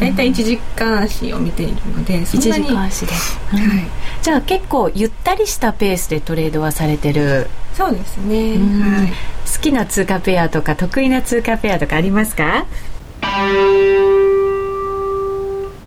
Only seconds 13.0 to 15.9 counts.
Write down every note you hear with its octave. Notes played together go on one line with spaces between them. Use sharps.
G4 B5